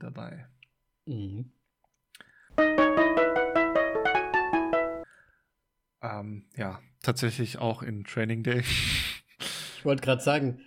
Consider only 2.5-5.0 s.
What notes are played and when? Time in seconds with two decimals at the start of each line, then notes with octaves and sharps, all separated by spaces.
2.58 D#4 D#5
2.78 D#4 C#5
2.97 E4 D#5
3.17 B4 E5
3.36 B4 F#5
3.56 E4 E5
3.75 C#5 D#5
3.95 A4
4.05 F#5
4.15 F#4 G#5
4.34 F#4 A5
4.53 E4 G#5
4.73 B4 E5